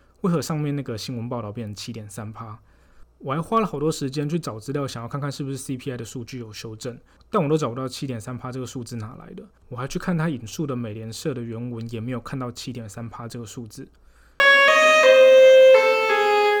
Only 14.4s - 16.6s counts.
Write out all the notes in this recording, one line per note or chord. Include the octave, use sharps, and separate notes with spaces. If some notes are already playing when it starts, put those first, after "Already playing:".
Already playing: C#5
D#5
C5
A4
G#4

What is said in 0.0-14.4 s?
为何上面那个新闻报道变成七点三帕？我还花了好多时间去找资料，想要看看是不是 CPI 的数据有修正，但我都找不到七点三帕这个数字哪来的。我还去看他引述的美联社的原文，也没有看到七点三帕这个数字。